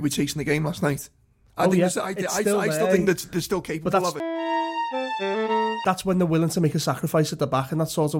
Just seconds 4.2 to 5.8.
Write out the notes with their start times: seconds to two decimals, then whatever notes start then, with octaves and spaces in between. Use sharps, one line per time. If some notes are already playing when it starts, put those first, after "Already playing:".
Already playing: E4
4.37 A#5
4.93 C4 A5
5.20 G3
5.34 A3
5.48 A3 A#5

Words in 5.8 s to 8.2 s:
that's when they're willing to make a sacrifice at the back, and that's sort of